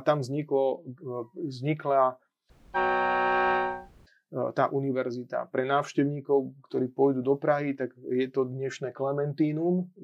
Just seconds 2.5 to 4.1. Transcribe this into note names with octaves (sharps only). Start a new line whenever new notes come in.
B2 F#3 G5 A#5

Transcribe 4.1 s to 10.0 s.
tá univerzita. Pre návštevníkov, ktorí pôjdu do Prahy, tak je to dnešné Klementínum.